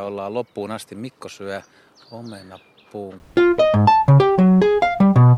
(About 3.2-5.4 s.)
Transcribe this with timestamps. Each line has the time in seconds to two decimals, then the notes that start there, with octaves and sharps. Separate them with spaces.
3.37 F4
3.59 D#5
3.74 G#2
3.87 A5
4.08 C#3
4.20 G4
4.39 F#3
4.62 G#4
4.82 F5
5.00 G3
5.16 B2